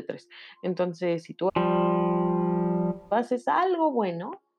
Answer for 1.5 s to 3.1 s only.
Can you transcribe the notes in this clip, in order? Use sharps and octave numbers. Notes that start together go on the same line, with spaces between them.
F3 G3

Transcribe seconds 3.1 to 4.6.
haces algo bueno,